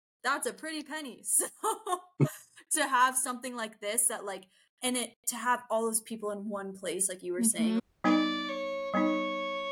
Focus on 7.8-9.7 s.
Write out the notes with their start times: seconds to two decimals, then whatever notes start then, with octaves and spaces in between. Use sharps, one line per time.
8.04 G3 B3 D#4 D5
8.49 C#5
8.94 G3 B3 D#4 C#5